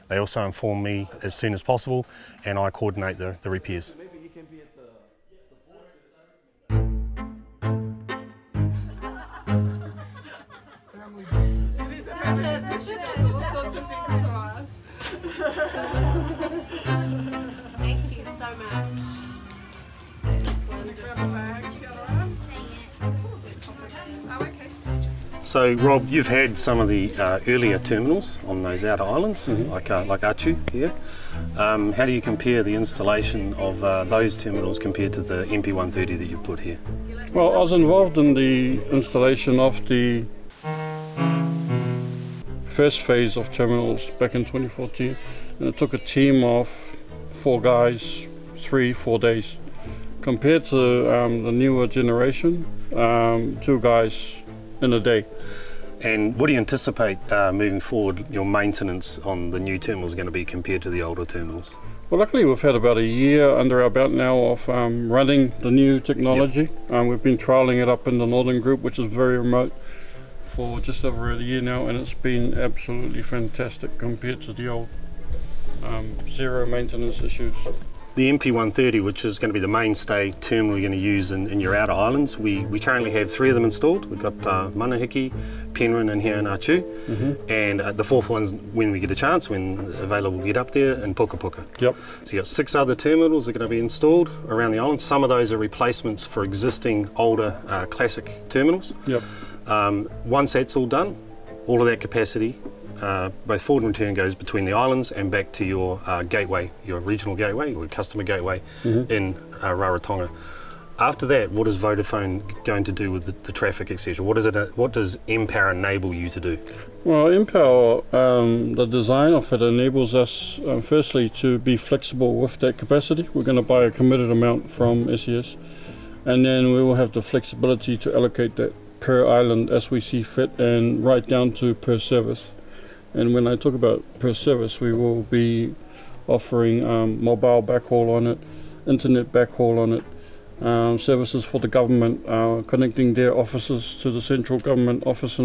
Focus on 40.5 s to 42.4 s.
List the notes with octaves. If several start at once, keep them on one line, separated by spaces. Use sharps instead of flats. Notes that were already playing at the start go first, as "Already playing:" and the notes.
D#3
C#3 E3
B2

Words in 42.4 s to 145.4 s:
first phase of terminals back in 2014, and it took a team of four guys, three, four days. Compared to um, the newer generation, um, two guys in a day. And what do you anticipate uh, moving forward? Your maintenance on the new terminals is going to be compared to the older terminals. Well, luckily we've had about a year under our belt now of um, running the new technology. Um, we've been trialing it up in the Northern Group, which is very remote, for just over a year now, and it's been absolutely fantastic compared to the old. Um, zero maintenance issues. The MP130, which is going to be the mainstay terminal you're going to use in, in your outer islands, we, we currently have three of them installed. We've got uh, Manihiki, Penrhyn, and here in Atiu. And uh, the fourth one's when we get a chance, when available, get up there in Puka Puka. Yep. So you've got six other terminals that are going to be installed around the island. Some of those are replacements for existing older uh, classic terminals. Yep. Um, once that's all done, all of that capacity, uh, both forward and return, goes between the islands and back to your uh, gateway, your regional gateway, or customer gateway in uh, Rarotonga. After that, what is Vodafone going to do with the, the traffic, etc.? What is it? What does mPower enable you to do? Well, mPower, um, the design of it enables us, um, firstly, to be flexible with that capacity. We're going to buy a committed amount from SES, and then we will have the flexibility to allocate that per island as we see fit and right down to per service. And when I talk about per service, we will be offering um, mobile backhaul on it, internet backhaul on it, um, services for the government, uh, connecting their offices to the central government office in